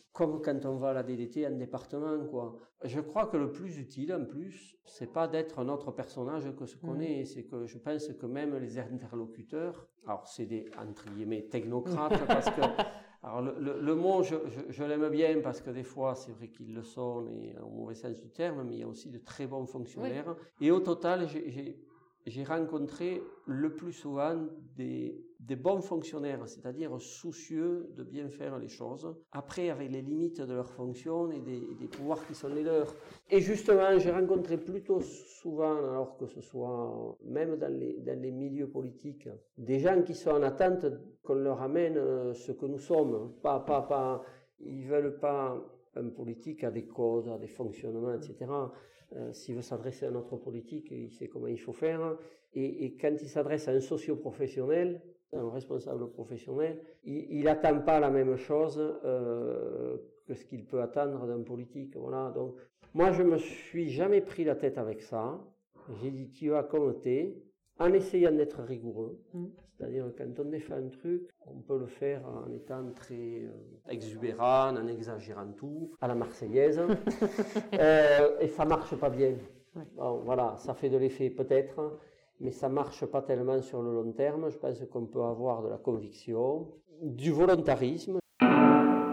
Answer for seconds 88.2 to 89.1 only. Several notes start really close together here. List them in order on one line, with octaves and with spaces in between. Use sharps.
B2 F#2 D3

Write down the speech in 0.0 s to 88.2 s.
comme quand on va à la DDT en département, quoi. Je crois que le plus utile, en plus, c'est pas d'être un autre personnage que ce qu'on est, c'est que je pense que même les interlocuteurs, alors c'est des entre guillemets technocrates parce que alors le, le, mot, je, je, l'aime bien parce que des fois, c'est vrai qu'ils le sont, et au mauvais sens du terme, mais il y a aussi de très bons fonctionnaires. Et au total, j'ai rencontré le plus souvent des, des bons fonctionnaires, c'est-à-dire soucieux de bien faire les choses, après avec les limites de leur fonction et des, des pouvoirs qui sont les leurs. Et justement, j'ai rencontré plutôt souvent, alors que ce soit même dans les, dans les milieux politiques, des gens qui sont en attente qu'on leur amène euh, ce que nous sommes. Pas, pas, pas, ils veulent pas un politique à des causes, à des fonctionnements, etc. Euh, s'il veut s'adresser à notre politique, il sait comment il faut faire. Et, et quand il s'adresse à un socio-professionnel, un responsable professionnel, il, il attend pas la même chose euh, que ce qu'il peut attendre d'un politique. Voilà. Donc, moi, je me suis jamais pris la tête avec ça. J'ai dit, tu vas compter en essayant d'être rigoureux. Mm. C'est-à-dire quand on défait un truc, on peut le faire en étant très euh, exubérant, en exagérant tout, à la marseillaise. euh, et ça marche pas bien. Bon, voilà, ça fait de l'effet peut-être, mais ça marche pas tellement sur le long terme. Je pense qu'on peut avoir de la conviction, du volontarisme.